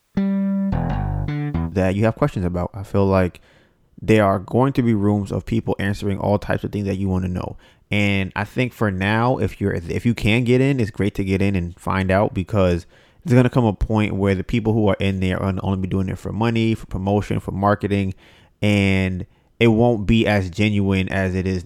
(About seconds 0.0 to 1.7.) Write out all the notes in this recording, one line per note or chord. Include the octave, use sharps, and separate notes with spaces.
G3
E1
G1
D3
E2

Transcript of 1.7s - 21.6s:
that you have questions about. I feel like there are going to be rooms of people answering all types of things that you want to know. And I think for now, if you're if you can get in, it's great to get in and find out because there's gonna come a point where the people who are in there are only be doing it for money, for promotion, for marketing, and it won't be as genuine as it is